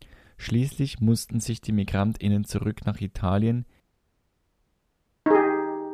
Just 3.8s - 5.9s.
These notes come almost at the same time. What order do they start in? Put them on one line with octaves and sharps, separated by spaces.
D#4 G#4 G4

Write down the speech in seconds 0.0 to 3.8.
Schließlich mussten sich die Migrantinnen zurück nach Italien